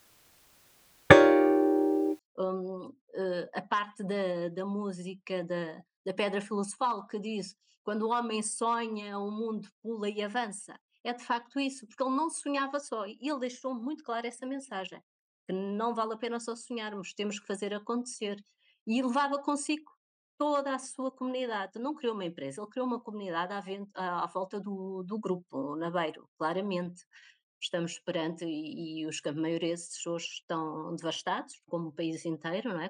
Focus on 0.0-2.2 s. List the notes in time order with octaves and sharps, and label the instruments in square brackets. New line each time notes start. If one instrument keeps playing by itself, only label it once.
[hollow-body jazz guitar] D#4 F4 G4 A#4 C#5 D5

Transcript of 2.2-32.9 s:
um, uh, a parte da, da música da, da Pedra Filosofal que diz: quando o homem sonha, o mundo pula e avança. É de facto isso, porque ele não sonhava só, e ele deixou muito clara essa mensagem: que não vale a pena só sonharmos, temos que fazer acontecer. E levava consigo toda a sua comunidade. Não criou uma empresa, ele criou uma comunidade à, à, à volta do, do grupo, Naveiro, claramente. Estamos perante, e, e os campomaioreses hoje estão devastados, como o país inteiro, não é?